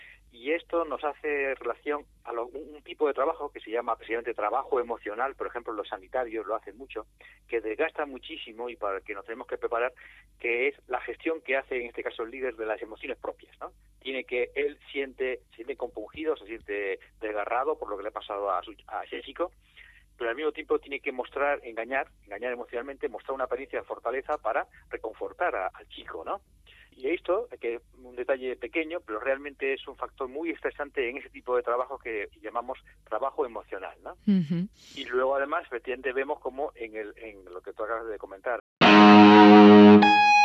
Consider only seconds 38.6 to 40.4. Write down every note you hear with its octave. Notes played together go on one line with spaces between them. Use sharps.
E2 G#2
G#5